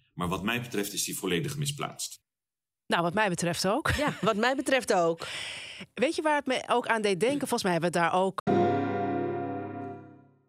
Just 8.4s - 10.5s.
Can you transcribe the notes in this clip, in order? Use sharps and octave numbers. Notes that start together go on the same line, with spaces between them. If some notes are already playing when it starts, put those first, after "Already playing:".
G#2 C#3 G3 B3 F4